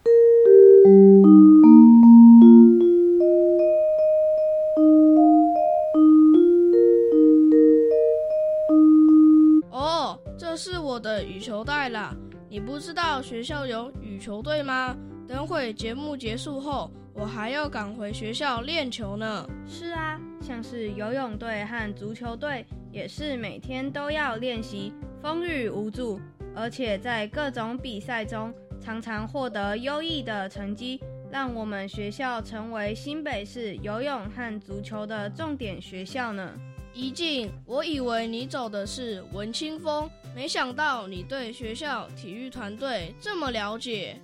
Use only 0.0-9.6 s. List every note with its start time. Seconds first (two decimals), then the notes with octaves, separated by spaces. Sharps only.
0.06 A#4
0.46 G4
0.85 G3
1.24 D#4
1.64 A#3
2.03 A#3
2.42 F4
2.81 F4
3.20 D#5
3.59 D#5
3.99 D#5
4.38 D#5
4.77 D#4
5.17 F5
5.56 D#5
5.94 D#4
6.34 F4
6.73 A#4
7.12 D#4
7.52 A#4
7.91 D#5
8.30 D#5
8.69 D#4
9.09 D#4